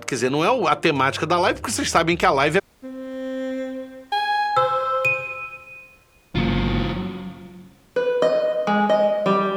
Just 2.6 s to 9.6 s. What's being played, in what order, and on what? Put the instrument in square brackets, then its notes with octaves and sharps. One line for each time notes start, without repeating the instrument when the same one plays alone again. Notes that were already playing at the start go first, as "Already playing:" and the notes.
[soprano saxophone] C4
G#5
[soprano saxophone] C5 [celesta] E6
[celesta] D#7
[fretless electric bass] G1 C#3 A#3 [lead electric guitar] F#3 F4
[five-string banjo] B4
D#5
G#3
D#5
G3